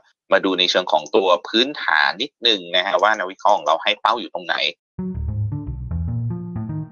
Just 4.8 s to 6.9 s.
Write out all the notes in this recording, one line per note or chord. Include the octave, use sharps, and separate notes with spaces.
F#3
D1
G#2
D3
B1
E2
A#2
F3
A2
D#3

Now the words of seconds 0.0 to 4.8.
มาดูในเชิงของตัวพื้นฐานนิดหนึ่งนะฮะว่านักวิเคราะห์ของเราให้เป้าอยู่ตรงไหน